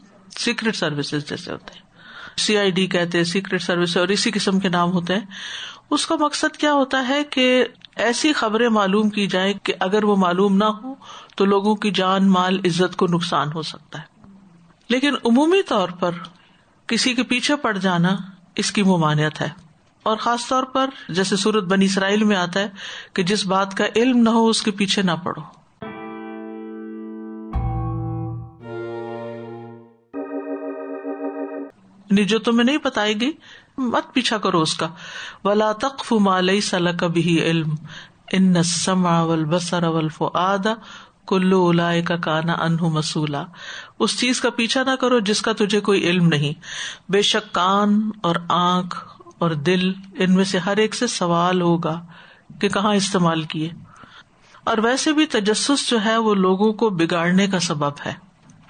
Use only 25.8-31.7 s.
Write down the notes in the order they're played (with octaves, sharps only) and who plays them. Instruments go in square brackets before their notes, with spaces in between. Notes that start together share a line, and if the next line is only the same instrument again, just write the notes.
[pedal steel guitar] A3 E4 G4
[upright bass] A#1 D#2 [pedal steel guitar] E3 G5 C#6
[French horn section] A#2 [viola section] F4 A4 A#4
[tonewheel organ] C#4 G4 A#4 D#5